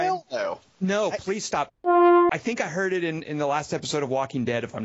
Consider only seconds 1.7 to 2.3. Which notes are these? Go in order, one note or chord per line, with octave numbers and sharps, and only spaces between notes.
F4